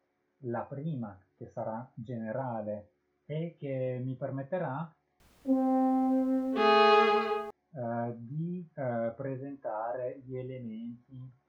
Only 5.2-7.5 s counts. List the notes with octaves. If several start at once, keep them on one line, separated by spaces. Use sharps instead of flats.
C4
A3 G#4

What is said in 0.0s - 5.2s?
la prima che sarà generale e che mi permetterà